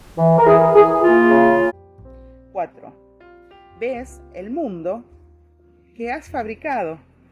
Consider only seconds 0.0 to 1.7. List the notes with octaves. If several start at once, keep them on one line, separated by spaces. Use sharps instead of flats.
E3
A#4
E3 G#4
E3 G#4
A#3 F4
C#3